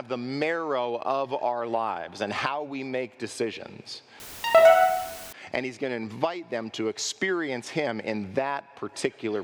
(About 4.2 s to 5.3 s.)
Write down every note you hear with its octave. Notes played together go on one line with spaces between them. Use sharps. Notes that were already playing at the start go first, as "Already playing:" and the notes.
A#5
E5
F#5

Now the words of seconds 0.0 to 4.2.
of the marrow of our lives and how we make decisions.